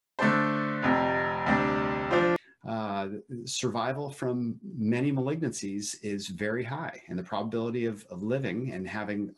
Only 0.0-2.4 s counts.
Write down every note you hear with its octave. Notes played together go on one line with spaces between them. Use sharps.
D3 A3 D4 A4 C5
F1 F2 C3
D2 C3 G3 D4
F3 D4 F4 C5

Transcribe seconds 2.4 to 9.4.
uh, survival from many malignancies is very high, and the probability of, of living and having